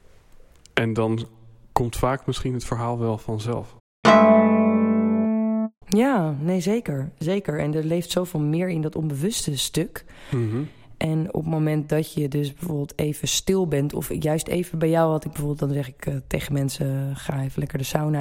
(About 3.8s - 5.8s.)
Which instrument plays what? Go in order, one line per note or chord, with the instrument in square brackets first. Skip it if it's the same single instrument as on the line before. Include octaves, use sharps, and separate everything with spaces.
[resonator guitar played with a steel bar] G2 G#3 E5 [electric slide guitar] A3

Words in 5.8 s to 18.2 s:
ja, nee, zeker. Zeker. En er leeft zoveel meer in dat onbewuste stuk. Mhm. En op het moment dat je dus bijvoorbeeld even stil bent, of juist even bij jou had ik bijvoorbeeld, dan zeg ik eh, tegen mensen: ga even lekker de sauna